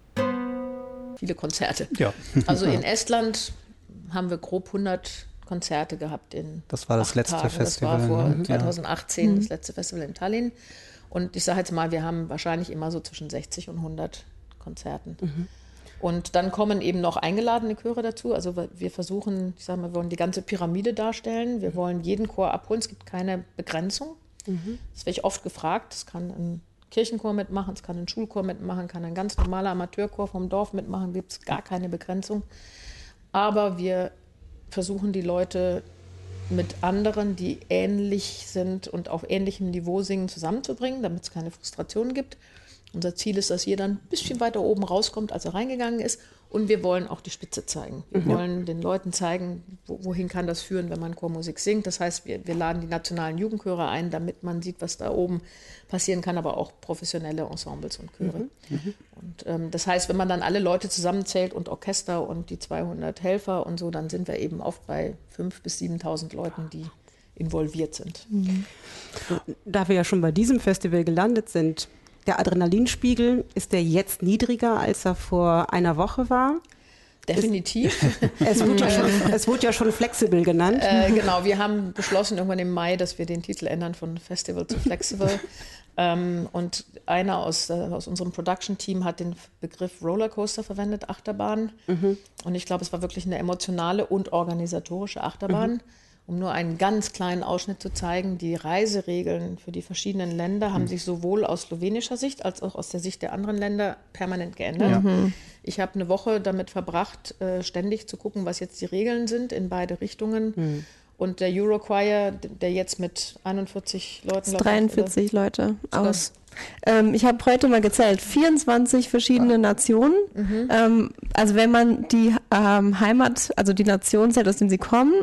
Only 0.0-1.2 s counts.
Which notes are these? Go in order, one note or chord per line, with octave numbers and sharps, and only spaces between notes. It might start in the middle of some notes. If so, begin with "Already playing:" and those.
B3 C5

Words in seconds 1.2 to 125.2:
viele Konzerte. Ja. Also in Estland haben wir grob 100 Konzerte gehabt in Das war das letzte Tagen. Festival. Das war vor 2018 ja. das letzte Festival in Tallinn. Und ich sage jetzt mal, wir haben wahrscheinlich immer so zwischen 60 und 100 Konzerten. Mhm. Und dann kommen eben noch eingeladene Chöre dazu. Also wir versuchen, ich sage mal, wir wollen die ganze Pyramide darstellen. Wir wollen jeden Chor abholen. Es gibt keine Begrenzung. Mhm. Das werde ich oft gefragt. Es kann ein Kirchenchor mitmachen, es kann ein Schulchor mitmachen, kann ein ganz normaler Amateurchor vom Dorf mitmachen. Gibt es gar keine Begrenzung. Aber wir versuchen die Leute mit anderen, die ähnlich sind und auf ähnlichem Niveau singen, zusammenzubringen, damit es keine Frustration gibt. Unser Ziel ist, dass jeder ein bisschen weiter oben rauskommt, als er reingegangen ist. Und wir wollen auch die Spitze zeigen. Wir mhm. wollen den Leuten zeigen, wohin kann das führen, wenn man Chormusik singt. Das heißt, wir, wir laden die nationalen Jugendchöre ein, damit man sieht, was da oben passieren kann, aber auch professionelle Ensembles und Chöre. Mhm. Mhm. Und ähm, das heißt, wenn man dann alle Leute zusammenzählt und Orchester und die 200 Helfer und so, dann sind wir eben oft bei 5.000 bis 7.000 Leuten, die involviert sind. Mhm. Da wir ja schon bei diesem Festival gelandet sind, der Adrenalinspiegel, ist der jetzt niedriger, als er vor einer Woche war? Definitiv. Es, wurde, ja schon, es wurde ja schon flexibel genannt. Äh, genau, wir haben beschlossen irgendwann im Mai, dass wir den Titel ändern von Festival zu Flexible. ähm, und einer aus, äh, aus unserem Production-Team hat den Begriff Rollercoaster verwendet, Achterbahn. Mhm. Und ich glaube, es war wirklich eine emotionale und organisatorische Achterbahn. Mhm um nur einen ganz kleinen Ausschnitt zu zeigen, die Reiseregeln für die verschiedenen Länder haben mhm. sich sowohl aus slowenischer Sicht als auch aus der Sicht der anderen Länder permanent geändert. Mhm. Ich habe eine Woche damit verbracht, äh, ständig zu gucken, was jetzt die Regeln sind in beide Richtungen. Mhm. Und der Eurochoir, der jetzt mit 41 Leuten. 43 Leute aus. Ähm, ich habe heute mal gezählt, 24 verschiedene Nationen. Mhm. Ähm, also wenn man die ähm, Heimat, also die Nation zählt, aus denen sie kommen